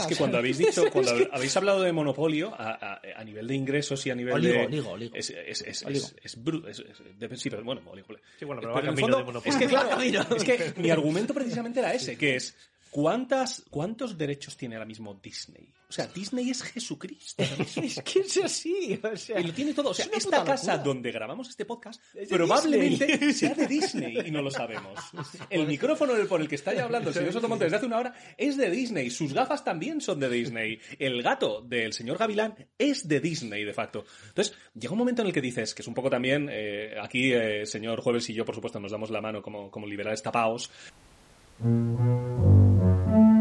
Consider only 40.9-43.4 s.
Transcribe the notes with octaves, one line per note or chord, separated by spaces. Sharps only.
A#2
B2
G1
F#2
A3